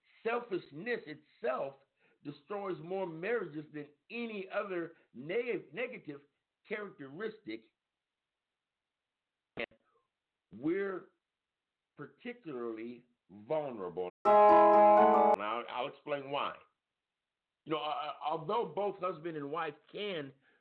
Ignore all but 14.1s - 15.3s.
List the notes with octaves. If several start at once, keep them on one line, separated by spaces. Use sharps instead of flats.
G#3 E5
E4
G#3
A3 F#5
D5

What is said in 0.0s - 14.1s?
selfishness itself destroys more marriages than any other neg- negative characteristic. And we're particularly vulnerable.